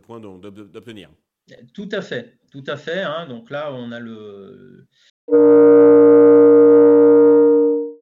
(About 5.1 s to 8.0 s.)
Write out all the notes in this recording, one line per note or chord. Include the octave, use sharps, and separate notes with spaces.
D4 A#4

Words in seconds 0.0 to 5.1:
point d'obtenir. Tout à fait, tout à fait. Hein. donc là, on a le